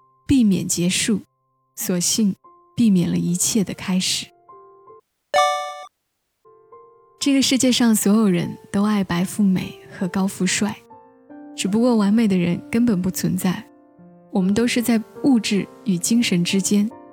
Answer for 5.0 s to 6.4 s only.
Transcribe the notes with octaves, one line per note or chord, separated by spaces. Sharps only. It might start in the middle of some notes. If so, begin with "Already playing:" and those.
D5 F#5 D6